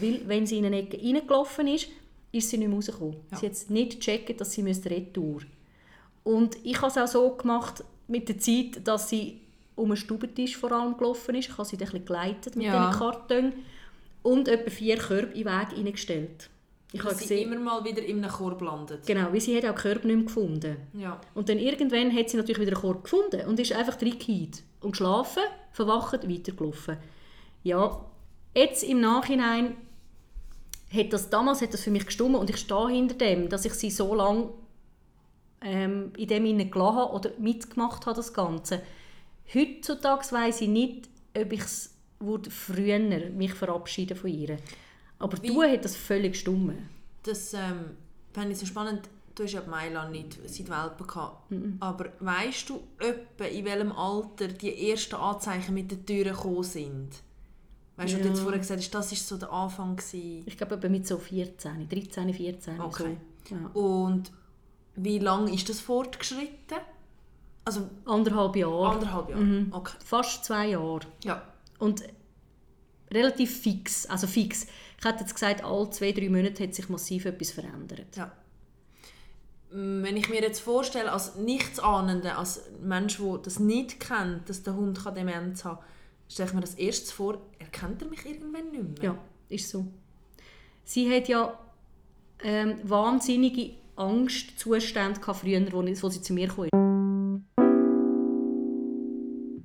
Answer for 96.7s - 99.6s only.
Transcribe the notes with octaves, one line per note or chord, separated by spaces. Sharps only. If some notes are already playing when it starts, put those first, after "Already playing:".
G3
B3 C#4 E4 G4